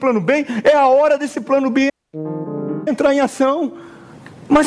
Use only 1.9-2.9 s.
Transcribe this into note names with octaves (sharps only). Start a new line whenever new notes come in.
D#3
F3
D3 G#3
G3
D#3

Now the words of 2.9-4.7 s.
entrar em ação. Mas